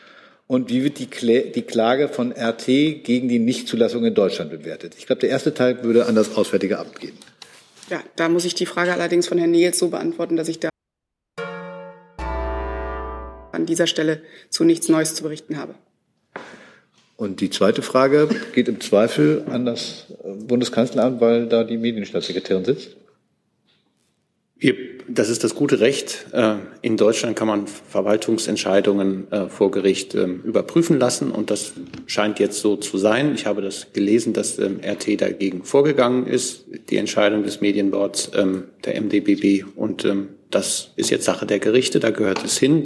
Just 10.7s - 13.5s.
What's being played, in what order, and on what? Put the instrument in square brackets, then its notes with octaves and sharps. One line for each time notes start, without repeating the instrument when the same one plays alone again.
[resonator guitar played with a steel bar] F3 A#4 C#5
[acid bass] B1 [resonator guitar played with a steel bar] E2 E4 A5 [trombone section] A2 D3 G4